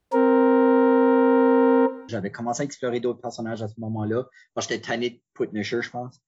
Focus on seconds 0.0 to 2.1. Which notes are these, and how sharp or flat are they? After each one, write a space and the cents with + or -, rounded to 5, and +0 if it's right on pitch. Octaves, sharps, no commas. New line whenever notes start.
C4 +0 A#4 +0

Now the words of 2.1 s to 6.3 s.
J'avais commencé à explorer d'autres personnages à ce moment-là. Moi, j'étais tanné de Putnisher, je pense.